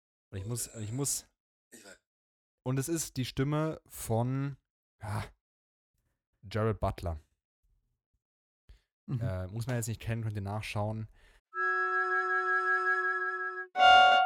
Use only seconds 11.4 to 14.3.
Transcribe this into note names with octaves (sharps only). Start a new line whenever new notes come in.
F#4 E6 G#6
C#5 D5 F5 F#5 C#6